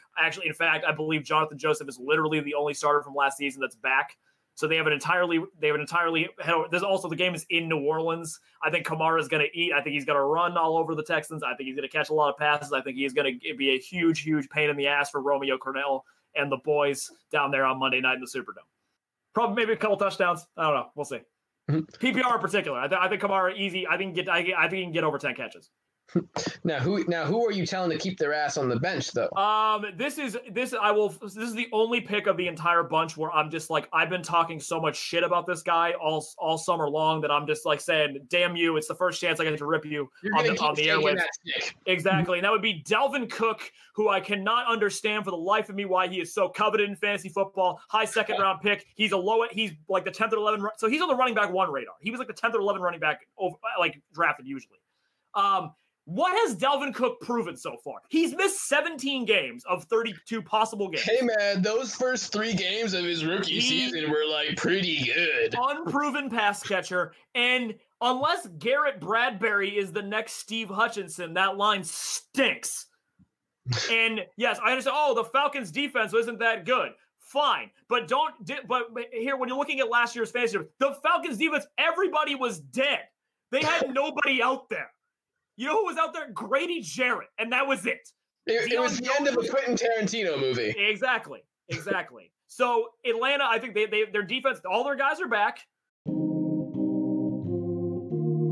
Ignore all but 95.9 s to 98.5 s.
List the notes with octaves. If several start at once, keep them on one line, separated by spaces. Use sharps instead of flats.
D3 F3 G#3 C4 D#4
C3 G3 C4 D#4
G#2 F3 C4 F4
D#3 A#3 F4